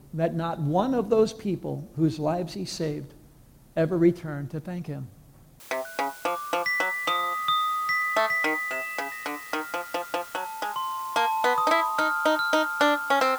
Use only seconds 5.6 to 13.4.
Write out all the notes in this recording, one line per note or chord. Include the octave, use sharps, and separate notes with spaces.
C3
F#6
C#3
F3 D6
F3
B6
F#3
F3 D#6
D#6
B6
A3
B6
D#3
C3 E7
C#3
A#6
D3
D#3 F6
F3
F3 F6
F3
F#3 A5
G#3
C6
A#3 A5
B3
D#6
D#4
E4
D#4 F6
D#4
F6
D#4
D4 F6
C#4
C4 A6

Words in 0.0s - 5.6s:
that not one of those people whose lives he saved ever returned to thank him.